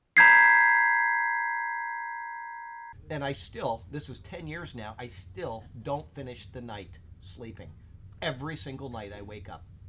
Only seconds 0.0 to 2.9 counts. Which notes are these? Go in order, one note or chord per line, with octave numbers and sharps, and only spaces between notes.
A#5 B5 G6 G#6 B6 C7